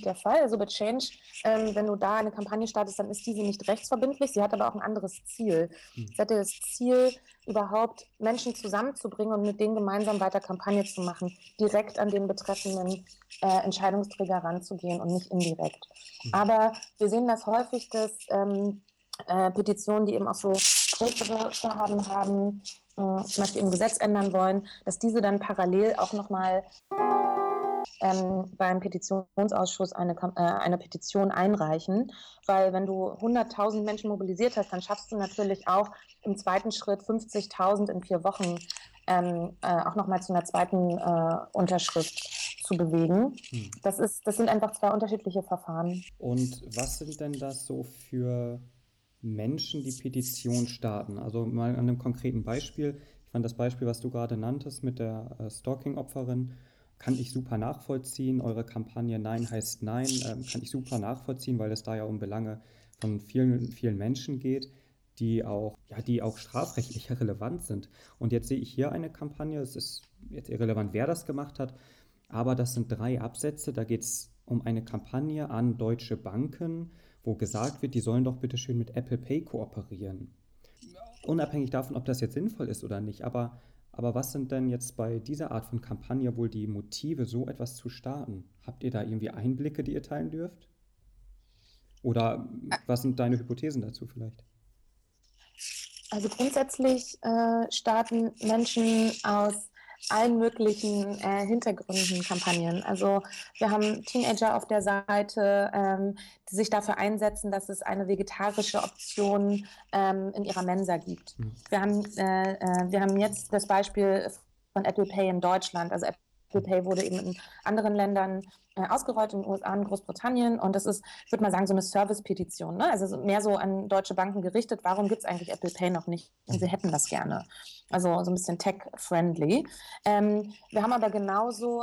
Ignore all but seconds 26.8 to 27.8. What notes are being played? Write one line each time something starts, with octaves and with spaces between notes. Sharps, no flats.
G4
G3 B3 F4 G#4
G4
G4
G4
G#4
G4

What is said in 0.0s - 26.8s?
der Fall. Also bei Change, ähm, wenn du da eine Kampagne startest, dann ist diese nicht rechtsverbindlich. Sie hat aber auch ein anderes Ziel. Mhm. Sie hatte das Ziel, überhaupt Menschen zusammenzubringen und mit denen gemeinsam weiter Kampagne zu machen, direkt an den betreffenden äh, Entscheidungsträger ranzugehen und nicht indirekt. Mhm. Aber wir sehen das häufig, dass ähm, äh, Petitionen, die eben auch so größere Vorhaben haben, äh, zum Beispiel im Gesetz ändern wollen, dass diese dann parallel auch nochmal